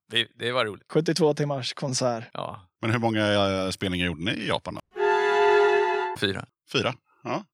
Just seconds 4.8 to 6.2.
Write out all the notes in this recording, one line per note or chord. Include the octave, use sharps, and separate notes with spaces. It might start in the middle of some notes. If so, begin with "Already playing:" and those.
F#4 G#4 F5 A5 B5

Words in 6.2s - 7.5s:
fyra. Fyra? Ja.